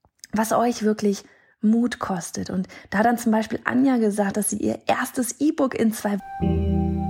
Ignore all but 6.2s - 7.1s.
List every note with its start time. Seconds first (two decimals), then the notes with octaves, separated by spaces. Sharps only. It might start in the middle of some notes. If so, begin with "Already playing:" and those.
Already playing: G5
6.40 E2 E3 G3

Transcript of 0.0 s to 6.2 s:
was euch wirklich Mut kostet. Und da hat dann zum Beispiel Anja gesagt, dass sie ihr erstes E-Book in zwei